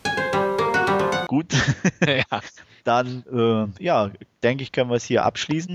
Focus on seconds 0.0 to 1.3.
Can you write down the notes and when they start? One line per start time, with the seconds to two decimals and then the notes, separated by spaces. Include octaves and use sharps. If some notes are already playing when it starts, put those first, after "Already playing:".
0.05 G#5
0.17 C5
0.33 G3
0.58 A#3
0.74 F#4
0.87 G3
0.99 F3
1.12 F#5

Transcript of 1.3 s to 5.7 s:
Gut. ja. Dann, äh, ja, denke ich, können wir es hier abschließen.